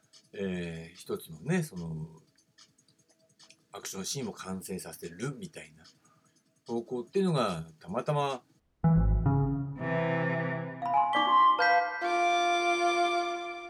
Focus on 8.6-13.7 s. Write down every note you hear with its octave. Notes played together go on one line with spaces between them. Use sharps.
E3
G#1
C#3
C3 E3
F5 B5
G#5 C6
D#4 D5 C#6 D6 B6 G7
F#4 C6
B4 F5 A5 B5 G6 B6
F4 D6